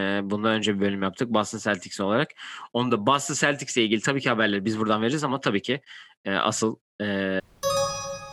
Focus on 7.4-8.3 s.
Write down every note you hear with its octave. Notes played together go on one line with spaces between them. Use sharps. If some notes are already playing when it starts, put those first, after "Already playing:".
C#5
D#6
G#5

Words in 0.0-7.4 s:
bundan önce bir bölüm yaptık. Boston Celtics olarak. Onda Boston Celtics ile ilgili tabii ki haberleri biz buradan vereceğiz ama tabii ki e, asıl e,